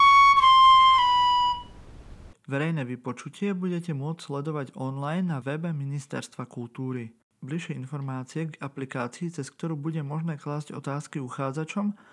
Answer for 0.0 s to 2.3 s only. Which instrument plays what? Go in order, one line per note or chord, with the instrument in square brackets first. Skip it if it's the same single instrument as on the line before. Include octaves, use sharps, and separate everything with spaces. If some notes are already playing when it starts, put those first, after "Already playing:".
Already playing: [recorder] C#6
C#6
C6
B5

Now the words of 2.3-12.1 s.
Verejné vypočutie budete môcť sledovať online na webe Ministerstva kultúry. Bližšie informácie k aplikácii, cez ktorú bude možné klásť otázky uchádzačom,